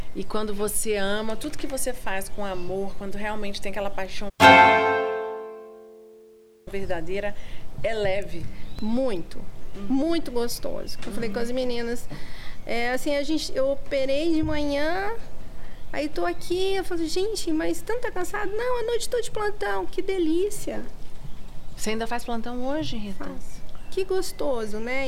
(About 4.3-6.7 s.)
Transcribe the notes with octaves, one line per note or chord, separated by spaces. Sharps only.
A3 F4 A4 C5 G5